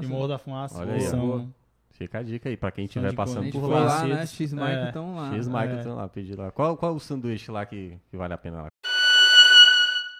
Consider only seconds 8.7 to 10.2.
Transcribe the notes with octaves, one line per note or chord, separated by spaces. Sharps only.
F#6